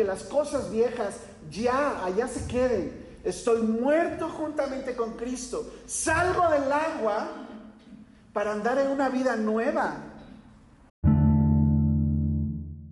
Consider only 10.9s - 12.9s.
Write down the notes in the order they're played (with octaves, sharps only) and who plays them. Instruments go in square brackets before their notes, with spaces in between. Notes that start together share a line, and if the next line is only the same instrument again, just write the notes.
[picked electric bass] E2 D3 A3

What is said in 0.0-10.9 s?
las cosas viejas ya allá se queden. Estoy muerto juntamente con Cristo. Salgo del agua para andar en una vida nueva.